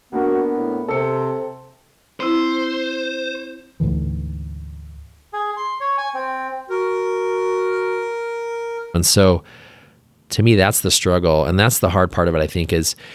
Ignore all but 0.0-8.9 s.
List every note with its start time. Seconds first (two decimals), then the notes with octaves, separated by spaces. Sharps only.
0.13 A#3 B3 D4 F#4 A#4
0.56 A2
0.89 C3 C4 A4 E6 C#7
2.20 C4 E4 C5
3.80 D2 G#2 D3 E3
5.33 G#4
5.57 C6
5.81 C#5
5.98 G#5
6.14 C4
6.70 F#4 A#4